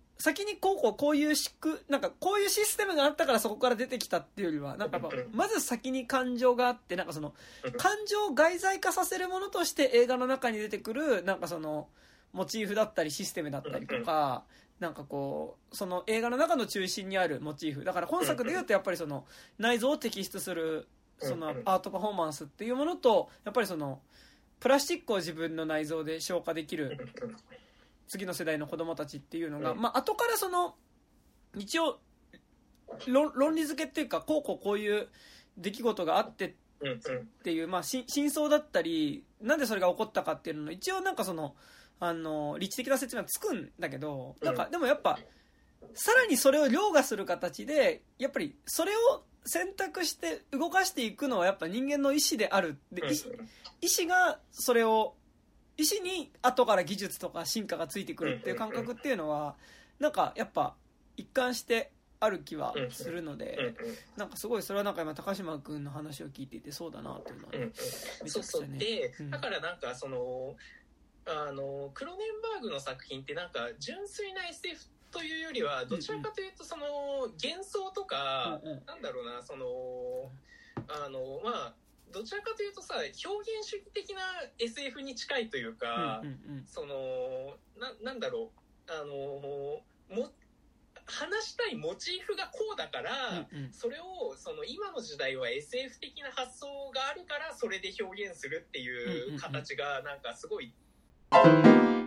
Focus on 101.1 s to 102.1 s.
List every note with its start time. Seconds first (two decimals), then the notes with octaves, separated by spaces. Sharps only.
101.32 C5 E5 F5 A5 B5 C6
101.44 D#3 E4 B4 C5
101.64 A#3 B3 D#4 F4 G4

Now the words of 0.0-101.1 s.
先にこうこうこういうしく、なんかこういうシステムがあったからそこから出てきたっていうよりは、なんかやっぱ、まず先に感情があって、なんかその、感情を外在化させるものとして映画の中に出てくる、なんかその、モチーフだったりシステムだったりとか、なんかこう、その映画の中の中心にあるモチーフ。だから本作で言うとやっぱりその、内臓を摘出する、そのアートパフォーマンスっていうものと、やっぱりその、プラスチックを自分の内臓で消化できる次の世代の子供たちっていうのが、まあ、後からその、一応、論論理付けっていうか、こうこうこういう出来事があってっていう、まあ、真相だったり、なんでそれが起こったかっていうのの、一応なんかその、あの、理知的な説明はつくんだけど、なんか、でもやっぱ、さらにそれを凌駕する形で、やっぱり、それを選択して動かしていくのはやっぱ人間の意志である。で、意志がそれを石に後から技術とか進化がついてくるっていう感覚っていうのは、なんかやっぱ一貫してある気はするので、なんかすごいそれはなんか今高島君の話を聞いていてそうだなっていうのはね、そうそう。で、だからなんかその あのクロネンバーグの作品ってなんか純粋な SF というよりはどちらかというとその幻想とか、なんだろうなその あのまあどちらかというとさ表現主義的な SF に近いというか、うんうんうん、そのななんだろ うあのも 話したいモチーフがこうだから、うんうん、それをその今の時代は SF 的な発想があるからそれで表現するっていう形がなんかすごい